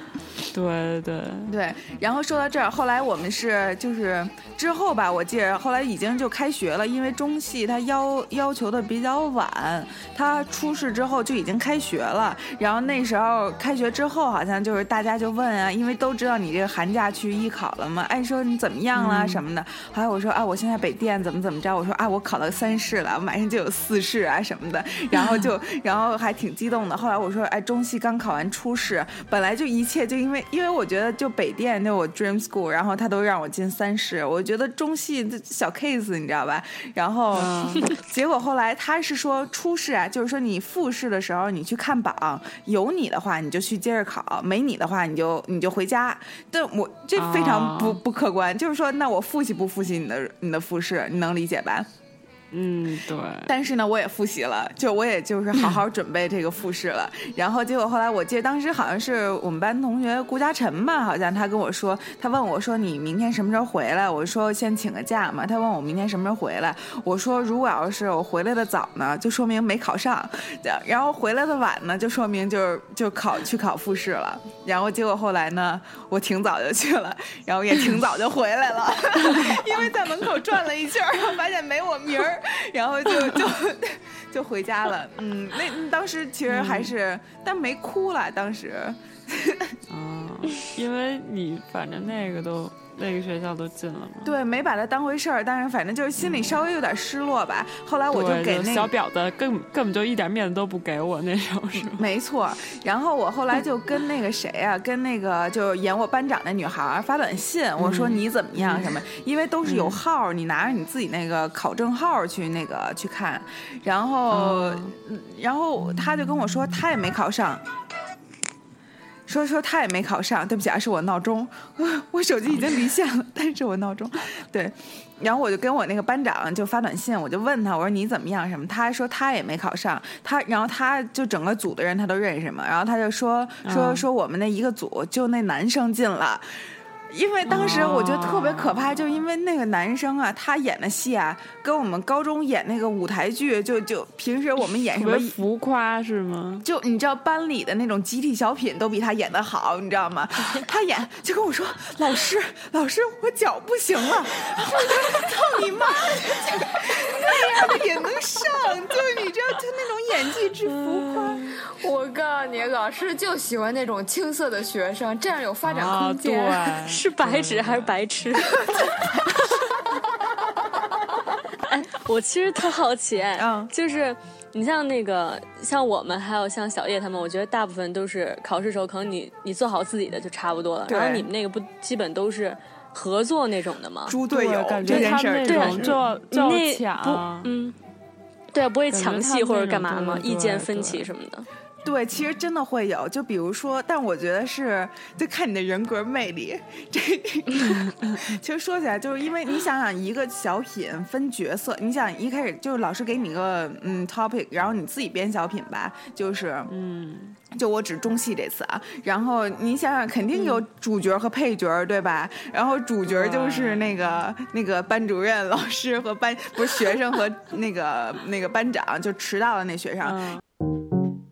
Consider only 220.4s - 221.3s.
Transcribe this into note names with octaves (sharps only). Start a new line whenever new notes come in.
D#2
C#3 F#3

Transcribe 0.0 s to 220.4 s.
对对对，然后说到这儿，后来我们是就是之后吧，我记着后来已经就开学了，因为中戏它要要求的比较晚，它出事之后就已经开学了。然后那时候开学之后，好像就是大家就问啊，因为都知道你这个寒假去艺考了嘛，哎说你怎么样了什么的。后来我说啊，我现在北电怎么怎么着，我说啊我考了三试了，我马上就有四试啊什么的。然后就 然后还挺激动的。后来我说哎，中戏刚考完初试，本来就一切就因为。因为我觉得就北电那我 dream school，然后他都让我进三试，我觉得中戏小 case 你知道吧？然后结果后来他是说初试啊，就是说你复试的时候你去看榜，有你的话你就去接着考，没你的话你就你就回家。但我这非常不不客观，就是说那我复习不复习你的你的复试，你能理解吧？嗯，对。但是呢，我也复习了，就我也就是好好准备这个复试了。然后结果后来，我记得当时好像是我们班同学顾嘉晨吧，好像他跟我说，他问我说：“你明天什么时候回来？”我说：“先请个假嘛。”他问我明天什么时候回来，我说：“如果要是我回来的早呢，就说明没考上；然后回来的晚呢，就说明就是就考去考复试了。”然后结果后来呢，我挺早就去了，然后也挺早就回来了，因为在门口转了一圈，发现没我名儿。然后就就就回家了，嗯，那当时其实还是，但没哭了，当时，嗯，因为你反正那个都。那个学校都进了吗？对，没把它当回事儿，但是反正就是心里稍微有点失落吧。后来我就给那小婊子根根本就一点面子都不给我那种是。没错，然后我后来就跟那个谁啊， 跟那个就演我班长那女孩发短信，我说你怎么样什么，因为都是有号，你拿着你自己那个考证号去那个去看，然后然后他就跟我说他也没考上。说说他也没考上，对不起啊，是我闹钟，我手机已经离线了，但是我闹钟，对，然后我就跟我那个班长就发短信，我就问他，我说你怎么样什么，他说他也没考上，他然后他就整个组的人他都认识嘛，然后他就说说说我们那一个组就那男生进了。因为当时我觉得特别可怕，就因为那个男生啊，他演的戏啊，跟我们高中演那个舞台剧，就就平时我们演什么浮夸是吗？就你知道班里的那种集体小品都比他演的好，你知道吗？他演就跟我说：“老师，老师，我脚不行了。”操你妈！那样的也能上？就是你知道，就那种演技之浮夸。我告诉你，老师就喜欢那种青涩的学生，这样有发展空间。是白纸还是白痴？哎，我其实特好奇，嗯，就是你像那个像我们，还有像小叶他们，我觉得大部分都是考试时候，可能你你做好自己的就差不多了。然后你们那个不基本都是合作那种的吗？猪队友，感觉他们那种就就抢，嗯，对啊，不会抢戏或者干嘛吗？意见分歧什么的。对，其实真的会有，就比如说，但我觉得是就看你的人格魅力。这 其实说起来，就是因为你想想，一个小品分角色，你想一开始就是老师给你个嗯 topic，然后你自己编小品吧，就是嗯。就我指中戏这次啊，然后你想想，肯定有主角和配角，对吧？然后主角就是那个那个班主任老师和班不是学生和那个那个班长，就迟到的那学生。